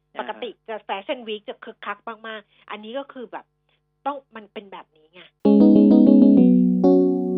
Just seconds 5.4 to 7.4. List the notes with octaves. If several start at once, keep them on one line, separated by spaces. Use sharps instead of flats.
G#3 C#4
B3 D#4
G#3 C#4
B3 D#4
G#3 C#4
G#3 C#4
F#3 B3
C#4 F#4